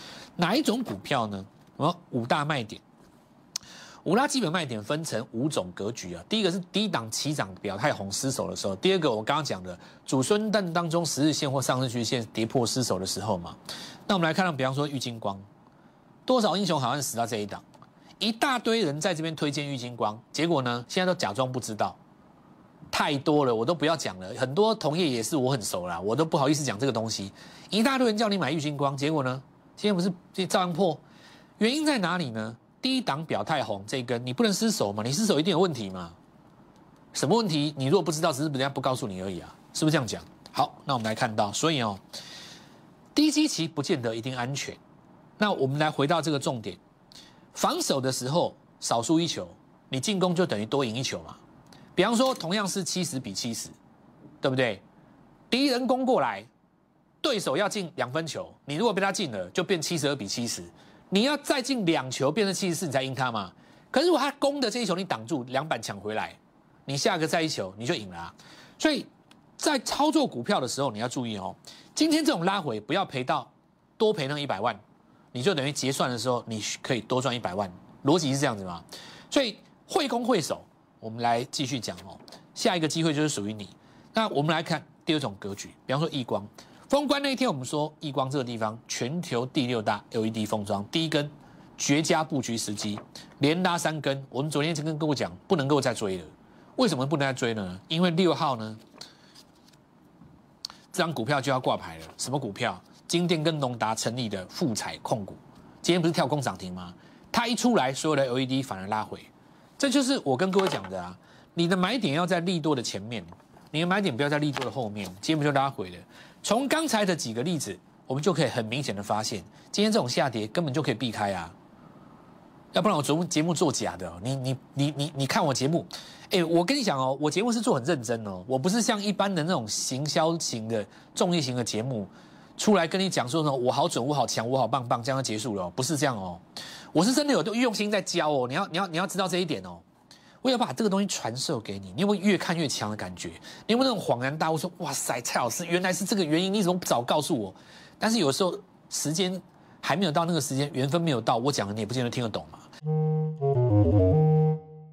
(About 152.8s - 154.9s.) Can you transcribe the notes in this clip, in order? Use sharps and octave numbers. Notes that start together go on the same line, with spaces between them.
D#3
C#3
B2
G#2
E2
G#2
F#2
D#3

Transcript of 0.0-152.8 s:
哪一种股票呢？么五大卖点。五大基本卖点分成五种格局啊，第一个是低档起涨表态红失守的时候，第二个我刚刚讲的主升段当中十日线或上升趋势线跌破失守的时候嘛，那我们来看到，比方说玉金光，多少英雄好像死到这一档，一大堆人在这边推荐玉金光，结果呢，现在都假装不知道，太多了，我都不要讲了，很多同业也是我很熟啦，我都不好意思讲这个东西，一大堆人叫你买玉金光，结果呢，今天不是照样破，原因在哪里呢？低档表态红这根，你不能失手嘛？你失手一定有问题嘛？什么问题？你如果不知道，只是人家不告诉你而已啊，是不是这样讲？好，那我们来看到，所以哦，低基期不见得一定安全。那我们来回到这个重点，防守的时候少输一球，你进攻就等于多赢一球嘛。比方说，同样是七十比七十，对不对？敌人攻过来，对手要进两分球，你如果被他进了，就变七十二比七十。你要再进两球变成七十四，你才赢他嘛？可是如果他攻的这一球你挡住，两板抢回来，你下个再一球你就赢了啊！所以在操作股票的时候你要注意哦，今天这种拉回不要赔到多赔那一百万，你就等于结算的时候你可以多赚一百万，逻辑是这样子吗？所以会攻会守，我们来继续讲哦，下一个机会就是属于你。那我们来看第二种格局，比方说易光。封关那一天，我们说易光这个地方全球第六大 LED 封装，第一根 绝佳布局时机，连拉三根。我们昨天就跟各位讲，不能够再追了。为什么不能再追呢？因为六号呢，这张股票就要挂牌了。什么股票？金店跟龙达成立的富彩控股，今天不是跳空涨停吗？它一出来，所有的 LED 反而拉回。这就是我跟各位讲的啊，你的买点要在利多的前面。你的买点不要在利多的后面，今天不就拉回了？从刚才的几个例子，我们就可以很明显的发现，今天这种下跌根本就可以避开啊！要不然我节目节目做假的，你你你你你看我节目，哎，我跟你讲哦，我节目是做很认真哦，我不是像一般的那种行销型的综艺型的节目出来跟你讲说呢，我好准，我好强，我好棒棒，这样就结束了，不是这样哦，我是真的有用心在教哦，你要你要你要知道这一点哦。我要把这个东西传授给你，你会越看越强的感觉？你有没有那种恍然大悟，说哇塞，蔡老师原来是这个原因，你怎么不早告诉我？但是有时候时间还没有到那个时间，缘分没有到，我讲的你也不见得听得懂嘛。